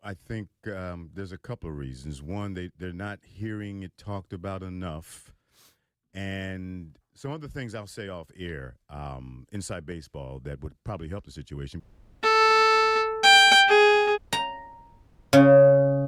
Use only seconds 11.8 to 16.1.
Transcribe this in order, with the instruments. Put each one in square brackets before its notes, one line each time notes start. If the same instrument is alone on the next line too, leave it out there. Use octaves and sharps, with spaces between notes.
[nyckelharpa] A4
G5
G#4
[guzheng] A#5
C#3